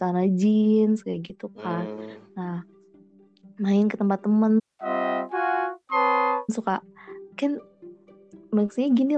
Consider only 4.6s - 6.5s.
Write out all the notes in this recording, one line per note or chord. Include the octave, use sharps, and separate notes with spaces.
G3 C4 F4 D#5 E5 F#5
F4 F#4 G#5
C4 B4 C#5 A5 C6 D#6